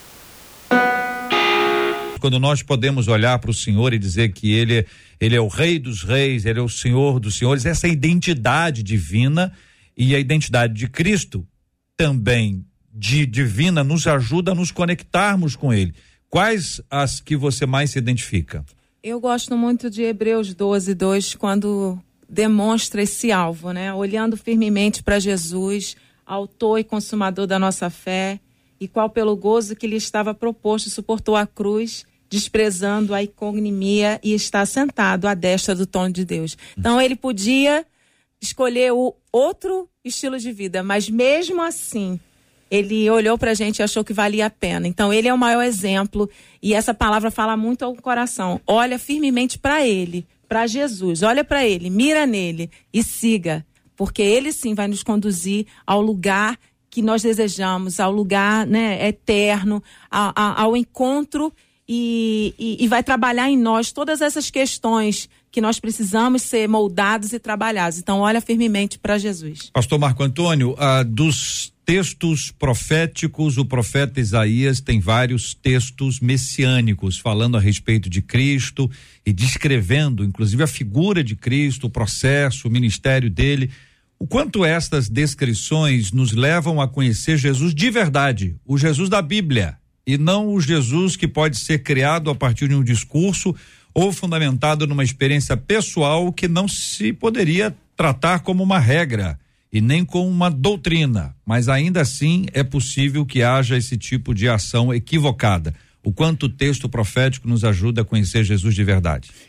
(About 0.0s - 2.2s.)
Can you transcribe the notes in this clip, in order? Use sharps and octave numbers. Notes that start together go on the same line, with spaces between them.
B3
F4 G#4